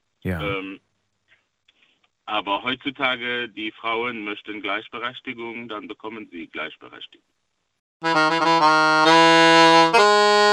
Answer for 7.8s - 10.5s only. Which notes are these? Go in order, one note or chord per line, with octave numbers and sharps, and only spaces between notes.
E3
D#3
E3
D#3
E3
D#3
E3
A#3
G#3